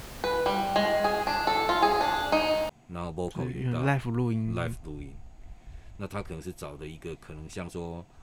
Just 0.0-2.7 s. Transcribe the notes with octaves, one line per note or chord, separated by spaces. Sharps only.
B4
G3
G#3
G#4
D4
A4
F4
G#4
D4
D#4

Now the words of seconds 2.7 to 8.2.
然后 vocal 也到，live 录音，live 录音。那他可能是找的一个，可能像说